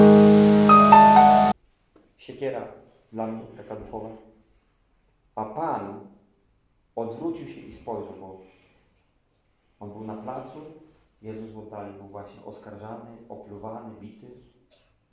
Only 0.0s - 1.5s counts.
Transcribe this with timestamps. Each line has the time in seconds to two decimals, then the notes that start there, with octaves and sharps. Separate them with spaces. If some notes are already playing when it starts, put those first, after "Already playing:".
Already playing: G#2 D#3 G#3
0.69 D#6
0.92 A5
1.16 F#5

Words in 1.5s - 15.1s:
Siekiera dla mnie, taka duchowa. A Pan odwrócił się i spojrzał, bo on był na placu, Jezus w oddali był właśnie oskarżany, opluwany, bity.